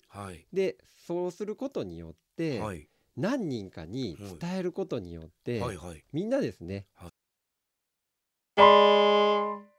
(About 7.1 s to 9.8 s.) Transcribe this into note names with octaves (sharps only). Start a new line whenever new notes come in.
G#3 D5 B5 C6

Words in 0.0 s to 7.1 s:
はい。でそうすることによってはい。何人かに伝えることによって、はいはい。みんなですね、はい。